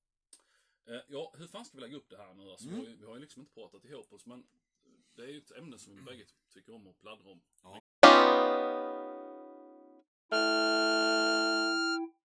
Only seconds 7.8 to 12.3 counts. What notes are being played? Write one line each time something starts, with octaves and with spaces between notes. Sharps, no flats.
B3 C#4 D#4 F4 G4
A3 E4 G5 F6